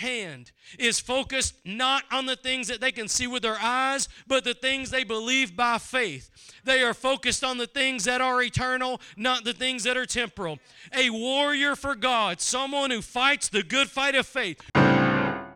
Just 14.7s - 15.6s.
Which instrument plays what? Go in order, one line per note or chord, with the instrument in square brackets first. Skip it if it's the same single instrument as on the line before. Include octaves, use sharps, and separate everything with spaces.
[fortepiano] C#2 A2 D3 G3 C4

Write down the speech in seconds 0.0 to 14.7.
hand, is focused not on the things that they can see with their eyes, but the things they believe by faith. They are focused on the things that are eternal, not the things that are temporal. A warrior for God, someone who fights the good fight of faith,